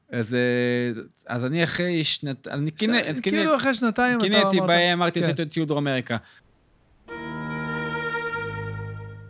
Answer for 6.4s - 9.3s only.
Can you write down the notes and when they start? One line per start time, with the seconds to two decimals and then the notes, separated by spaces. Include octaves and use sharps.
7.09 D#2 E4 A#4
8.29 G#1